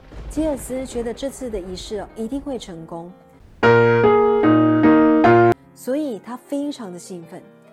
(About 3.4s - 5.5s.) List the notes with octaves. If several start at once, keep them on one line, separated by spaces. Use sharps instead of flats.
A#2 A#4
A#3 G#4
A#2 D#4
A#3 D#4
A#2 F4